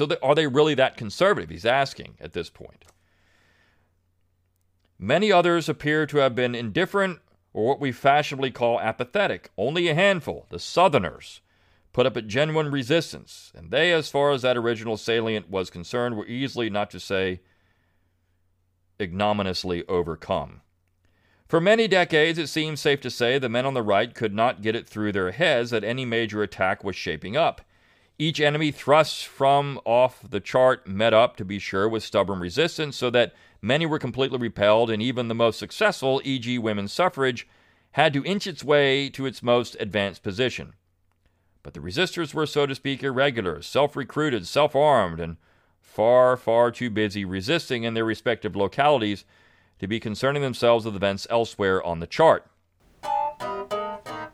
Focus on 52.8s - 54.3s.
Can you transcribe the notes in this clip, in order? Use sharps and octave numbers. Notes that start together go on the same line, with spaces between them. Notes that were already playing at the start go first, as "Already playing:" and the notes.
E3 D4 G#5 A5
G3 B3 F4 D#5
G#3 A#3 A4
A2 D#3 A#3 D#4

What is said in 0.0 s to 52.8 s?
So, are they really that conservative? He's asking at this point. Many others appear to have been indifferent or what we fashionably call apathetic. Only a handful, the Southerners, put up a genuine resistance, and they, as far as that original salient was concerned, were easily, not to say ignominiously overcome. For many decades, it seems safe to say the men on the right could not get it through their heads that any major attack was shaping up. Each enemy thrust from off the chart met up, to be sure, with stubborn resistance, so that many were completely repelled, and even the most successful, e.g., women's suffrage, had to inch its way to its most advanced position. But the resistors were, so to speak, irregular, self recruited, self armed, and far, far too busy resisting in their respective localities to be concerning themselves with events elsewhere on the chart.